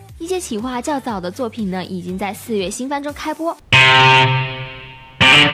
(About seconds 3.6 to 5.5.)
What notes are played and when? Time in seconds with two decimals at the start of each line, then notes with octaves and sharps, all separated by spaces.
3.74 C3
5.22 C3
5.32 D3